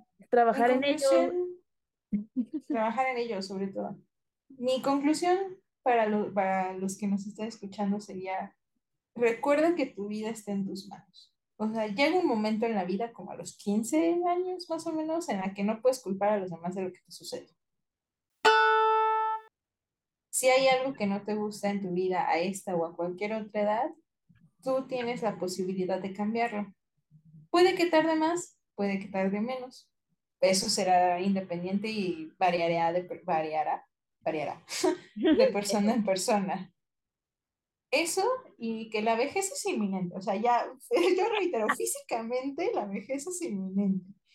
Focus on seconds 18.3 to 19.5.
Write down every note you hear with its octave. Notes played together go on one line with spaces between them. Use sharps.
A4 F#6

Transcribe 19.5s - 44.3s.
Si hay algo que no te gusta en tu vida a esta o a cualquier otra edad, tú tienes la posibilidad de cambiarlo. Puede que tarde más, puede que tarde menos. Eso será independiente y variará variará, variará de persona en persona. Eso y que la vejez es inminente. O sea, ya, yo reitero, físicamente la vejez es inminente.